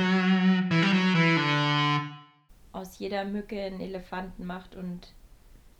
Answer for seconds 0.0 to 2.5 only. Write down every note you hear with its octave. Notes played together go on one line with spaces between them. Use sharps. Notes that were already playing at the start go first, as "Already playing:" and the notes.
Already playing: F#3
E3
G3
F#3
E3
D3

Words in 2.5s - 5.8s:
aus jeder Mücke einen Elefanten macht und